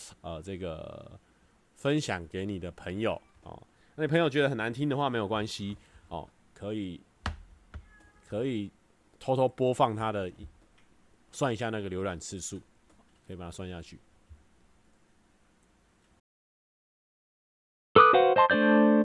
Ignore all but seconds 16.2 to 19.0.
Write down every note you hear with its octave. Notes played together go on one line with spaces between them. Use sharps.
A4 B4 D6 D#6 F#6
F#4 B4 C5 F5 F#5
C5 D#5 A5 C6
A3 D4 C5 D5 G6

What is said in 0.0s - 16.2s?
呃，这个分享给你的朋友哦。那你朋友觉得很难听的话，没有关系哦，可以可以偷偷播放他的，算一下那个浏览次数，可以把它算下去。